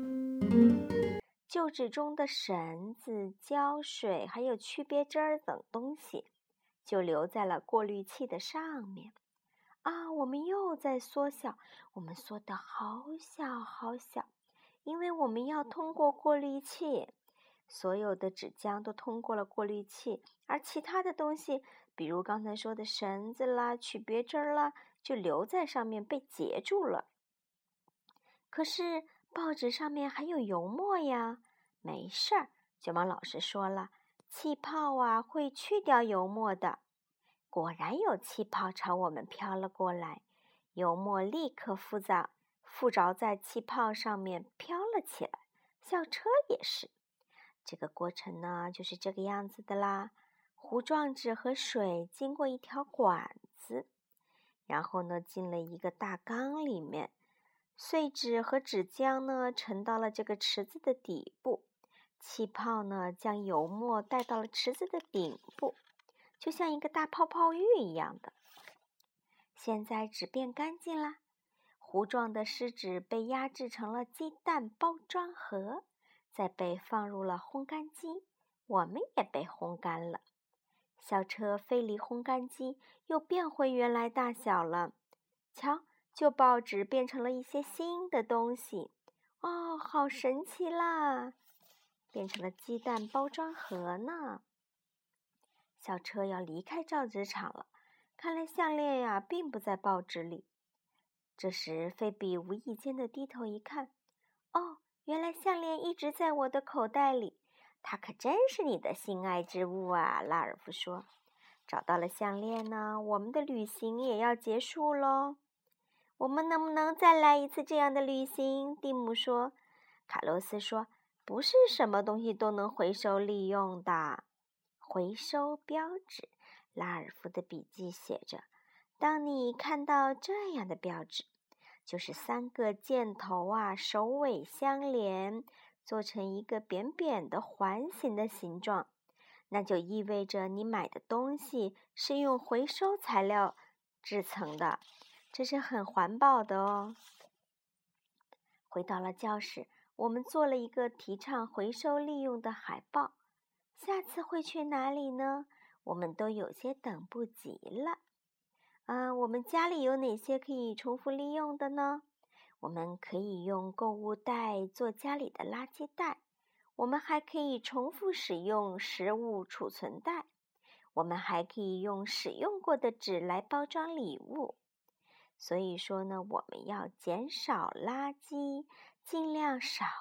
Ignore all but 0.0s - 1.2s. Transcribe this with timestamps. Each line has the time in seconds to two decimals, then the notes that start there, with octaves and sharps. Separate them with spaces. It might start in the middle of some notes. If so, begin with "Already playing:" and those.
Already playing: C4
0.41 G#3
0.51 A#3
0.61 C4
0.70 D4
0.90 A#4
1.02 G#4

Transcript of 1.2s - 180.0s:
旧纸中的绳子、胶水还有曲别针儿等东西，就留在了过滤器的上面。啊，我们又在缩小，我们缩得好小好小，因为我们要通过过滤器。所有的纸浆都通过了过滤器，而其他的东西，比如刚才说的绳子啦、曲别针儿啦，就留在上面被截住了。可是。报纸上面还有油墨呀，没事儿。卷毛老师说了，气泡啊会去掉油墨的。果然有气泡朝我们飘了过来，油墨立刻附着附着在气泡上面飘了起来。校车也是。这个过程呢就是这个样子的啦。糊状纸和水经过一条管子，然后呢进了一个大缸里面。碎纸和纸浆呢，沉到了这个池子的底部。气泡呢，将油墨带到了池子的顶部，就像一个大泡泡浴一样的。现在纸变干净啦，糊状的湿纸被压制成了鸡蛋包装盒，再被放入了烘干机。我们也被烘干了。小车飞离烘干机，又变回原来大小了。瞧。旧报纸变成了一些新的东西，哦，好神奇啦！变成了鸡蛋包装盒呢。小车要离开造纸厂了，看来项链呀并不在报纸里。这时，菲比无意间的低头一看，哦，原来项链一直在我的口袋里。它可真是你的心爱之物啊！拉尔夫说：“找到了项链呢，我们的旅行也要结束喽。”我们能不能再来一次这样的旅行？蒂姆说。卡洛斯说：“不是什么东西都能回收利用的。”回收标志，拉尔夫的笔记写着：“当你看到这样的标志，就是三个箭头啊，首尾相连，做成一个扁扁的环形的形状，那就意味着你买的东西是用回收材料制成的，这是很环保的哦。回到了教室，我们做了一个提倡回收利用的海报。下次会去哪里呢？我们都有些等不及了。啊，我们家里有哪些可以重复利用的呢？我们可以用购物袋做家里的垃圾袋，我们还可以重复使用食物储存袋，我们还可以用使用过的纸来包装礼物。所以说呢，我们要减少垃圾，尽量少